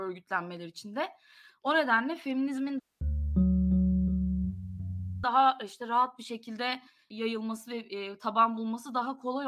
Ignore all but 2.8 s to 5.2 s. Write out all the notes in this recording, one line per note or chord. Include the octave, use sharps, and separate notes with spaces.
D2
F#3
F#3
F#3
F#2
F#2